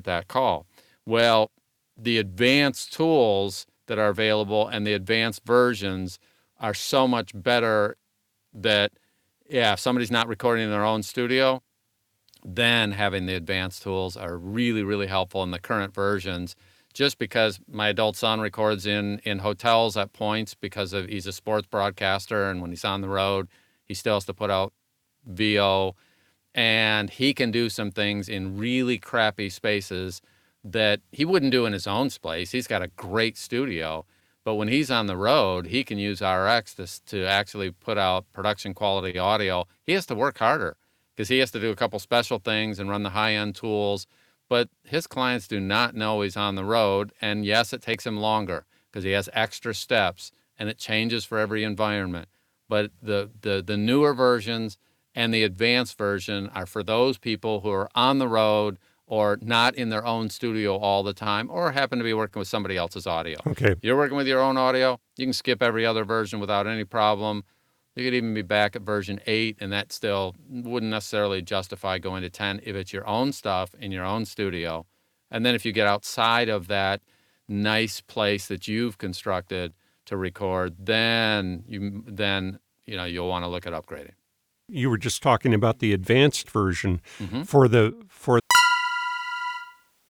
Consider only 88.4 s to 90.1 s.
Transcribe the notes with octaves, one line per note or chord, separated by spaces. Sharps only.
B5 F6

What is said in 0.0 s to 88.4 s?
that call. Well, the advanced tools that are available and the advanced versions are so much better that, yeah, if somebody's not recording in their own studio, then having the advanced tools are really, really helpful in the current versions. Just because my adult son records in in hotels at points because of he's a sports broadcaster and when he's on the road, he still has to put out VO and he can do some things in really crappy spaces that he wouldn't do in his own space. He's got a great studio, but when he's on the road, he can use RX to, to actually put out production quality audio. He has to work harder because he has to do a couple special things and run the high end tools. But his clients do not know he's on the road. And yes, it takes him longer because he has extra steps and it changes for every environment. But the, the, the newer versions and the advanced version are for those people who are on the road or not in their own studio all the time or happen to be working with somebody else's audio. Okay. You're working with your own audio, you can skip every other version without any problem. You could even be back at version 8 and that still wouldn't necessarily justify going to 10 if it's your own stuff in your own studio. And then if you get outside of that nice place that you've constructed to record, then you then you know you'll want to look at upgrading you were just talking about the advanced version mm-hmm. for the for